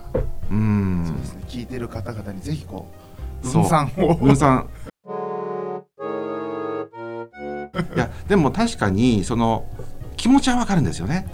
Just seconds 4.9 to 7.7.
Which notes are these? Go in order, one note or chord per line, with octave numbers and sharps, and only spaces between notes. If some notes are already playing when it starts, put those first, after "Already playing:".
D3 F#3 G#3
A2 D#3 G#4 C#5
A#2 A#4
D2 F#5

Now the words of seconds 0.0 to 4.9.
はう。うん。そうですね聞いてる方々にぜひこう分散を分散